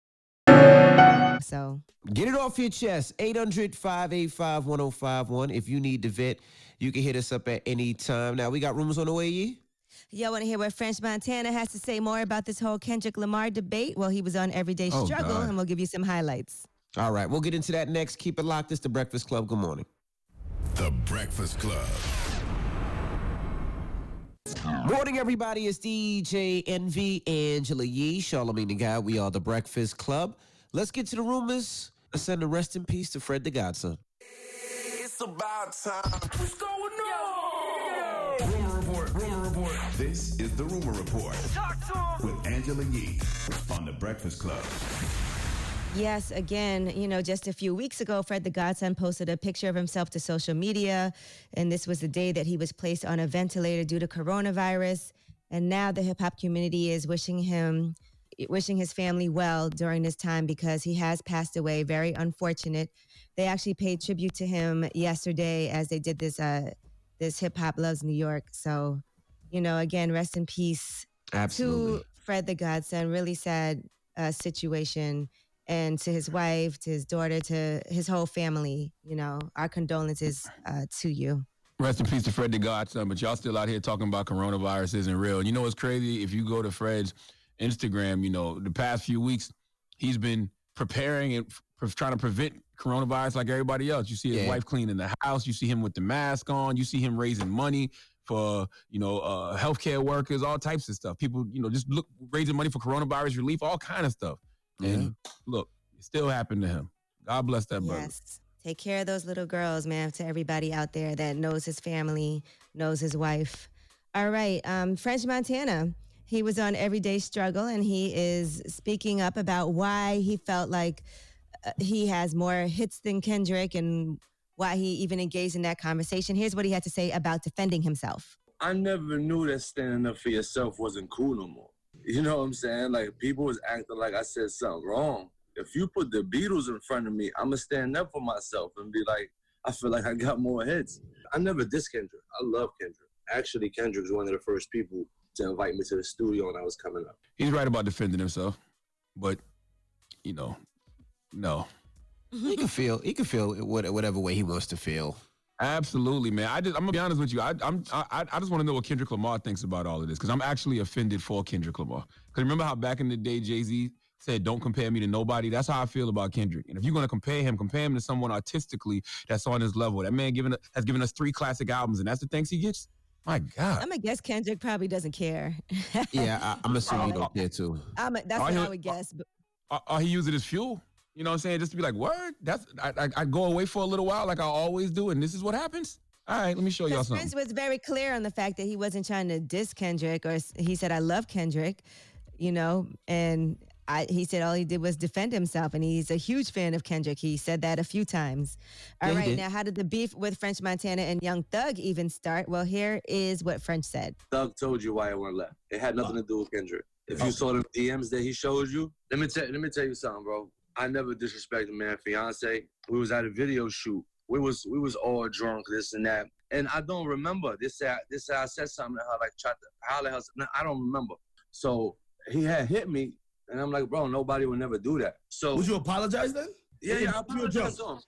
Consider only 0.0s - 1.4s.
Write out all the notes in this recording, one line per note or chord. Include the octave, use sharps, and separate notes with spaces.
B2 D3 F3 C#4
F#5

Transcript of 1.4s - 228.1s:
So Get it off your chest. 800 585 1051. If you need to vet, you can hit us up at any time. Now, we got rumors on the way, Yee? y'all want to hear what French Montana has to say more about this whole Kendrick Lamar debate? Well, he was on Everyday Oh, Struggle, God. and we'll give you some highlights. All right, we'll get into that next. Keep it locked. It's the Breakfast Club. Good morning. The Breakfast Club. Morning, everybody. It's DJ Envy, Angela Yee, Charlamagne the Guy. We are the Breakfast Club. Let's get to the rumors. Let's send a rest in peace to Fred the Godson. It's about time. What's going on? Rumor report. Rumor report. This is the Rumor Report Talk to him. with Angela Yee on the Breakfast Club. Yes, again, you know, just a few weeks ago, Fred the Godson posted a picture of himself to social media. And this was the day that he was placed on a ventilator due to coronavirus. And now the hip hop community is wishing him, wishing his family well during this time because he has passed away. Very unfortunate. They actually paid tribute to him yesterday as they did this, uh, this Hip Hop Loves New York. So, you know, again, rest in peace Absolutely. to Fred the Godson. Really sad uh, situation. And to his wife, to his daughter, to his whole family, you know, our condolences uh, to you. Rest in peace to Fred the Godson, but y'all still out here talking about coronavirus isn't real. And you know what's crazy? If you go to Fred's Instagram, you know, the past few weeks, he's been preparing and f- trying to prevent coronavirus like everybody else. You see his Yeah. wife cleaning the house. You see him with the mask on. You see him raising money for, you know, uh, healthcare workers, all types of stuff. People, you know, just look raising money for coronavirus relief, all kind of stuff. And look, it still happened to him. God bless that brother. Yes. Take care of those little girls, man, to everybody out there that knows his family, knows his wife. All right. Um, French Montana. He was on Everyday Struggle and he is speaking up about why he felt like uh, he has more hits than Kendrick and why he even engaged in that conversation. Here's what he had to say about defending himself. I never knew that standing up for yourself wasn't cool no more. You know what I'm saying? Like people was acting like I said something wrong. If you put the Beatles in front of me, I'ma stand up for myself and be like, I feel like I got more hits. I never diss Kendrick. I love Kendrick. Actually, Kendrick's one of the first people to invite me to the studio when I was coming up. He's right about defending himself, but you know, no. He can feel. He can feel what- whatever way he wants to feel. Absolutely, man. I just I'm gonna be honest with you. I I'm I, I just want to know what Kendrick Lamar thinks about all of this because I'm actually offended for Kendrick Lamar. Because remember how back in the day Jay Z said, "Don't compare me to nobody." That's how I feel about Kendrick. And if you're gonna compare him, compare him to someone artistically that's on his level. That man given has given us three classic albums, and that's the thanks he gets. My God. I'm gonna guess Kendrick probably doesn't care. Yeah, I, I'm assuming he don't care too. I'm a, that's Oh, what he- I would guess. But Or, or he using it as fuel. You know what I'm saying? Just to be like, word. That's I, I I go away for a little while like I always do, and this is what happens. All right, let me show y'all something. French was very clear on the fact that he wasn't trying to diss Kendrick, or he said, "I love Kendrick," you know. And I, he said all he did was defend himself, and he's a huge fan of Kendrick. He said that a few times. All Yeah, right, now how did the beef with French Montana and Young Thug even start? Well, here is what French said. Thug told you why I went left. It had nothing to do with Kendrick. If you saw the DMs that he showed you, let me tell let me tell you something, bro. I never disrespected man fiance. We was at a video shoot. We was we was all drunk, this and that. And I don't remember. This said this I said something to her, like tried to holler at her. No, I don't remember. So he had hit me, and I'm like, bro, nobody would never do that. So Would you apologize then? yeah, yeah, I apologized to him.